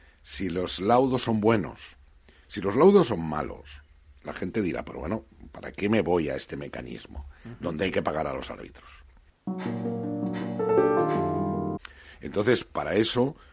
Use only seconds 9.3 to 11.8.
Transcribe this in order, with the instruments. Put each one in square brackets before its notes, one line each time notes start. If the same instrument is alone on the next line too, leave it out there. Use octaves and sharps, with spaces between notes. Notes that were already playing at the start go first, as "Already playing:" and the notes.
[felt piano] F#3
A#2
A#3
D4
F#3
A#2
[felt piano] A#3 [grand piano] A4
[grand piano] A4
[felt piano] D4 [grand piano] G4
[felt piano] D#3 [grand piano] F4
[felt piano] F#2
G3
A#3